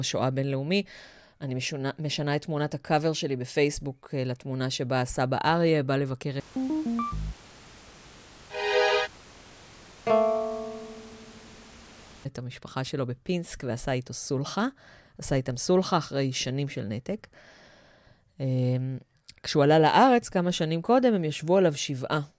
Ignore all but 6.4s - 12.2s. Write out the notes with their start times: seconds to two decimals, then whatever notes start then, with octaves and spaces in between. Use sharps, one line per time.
6.56 C4
6.70 D#4
6.86 A#3
6.99 D6
7.12 G#1
8.48 G#4 B4 D#5 G5 G#5 A#5
10.07 A3 A#3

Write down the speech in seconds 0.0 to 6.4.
השואה הבינלאומי. אני משונה, משנה את תמונת הקאבר שלי בפייסבוק אה, לתמונה שבה סבא אריה בא לבקר